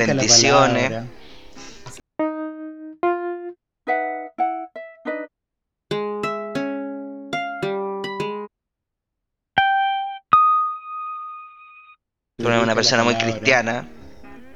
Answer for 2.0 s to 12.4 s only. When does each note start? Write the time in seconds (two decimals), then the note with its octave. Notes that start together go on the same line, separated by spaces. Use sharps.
2.19 D#4
3.03 F4
3.87 D#4 B4 E5 F#5
4.38 E4 F#5
4.76 E5
5.05 D4 D#4 B4 D#5
5.91 G#3
6.23 E5
6.55 C#4
7.33 F5
7.63 G3
8.04 B5
8.20 G#3
9.58 G5
10.33 D#6